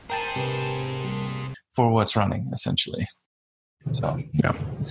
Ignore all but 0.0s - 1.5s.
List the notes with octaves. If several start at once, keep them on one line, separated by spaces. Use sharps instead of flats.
G#4 A#4 C5 G5 A5
C3 C4 D4 B4
G3 A#3 G4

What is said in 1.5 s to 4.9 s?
for what's running, essentially. So, yeah,